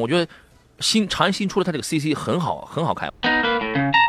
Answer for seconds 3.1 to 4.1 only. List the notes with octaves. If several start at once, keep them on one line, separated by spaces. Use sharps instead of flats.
B3 D#4
A#3 B4
A2
C#3
A5 A#5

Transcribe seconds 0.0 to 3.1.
我觉得 新长安新出的它这个 CC 很好很好开。